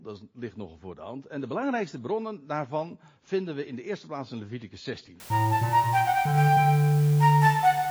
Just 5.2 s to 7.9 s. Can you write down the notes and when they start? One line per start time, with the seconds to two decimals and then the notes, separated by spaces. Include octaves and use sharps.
5.30 A2 A#5
5.50 A5
5.61 A#2
5.72 A#5
5.93 G5
6.06 F#5
6.14 G5
6.25 D3
6.36 G5
6.57 D3
7.20 A#5
7.42 A5
7.63 F#5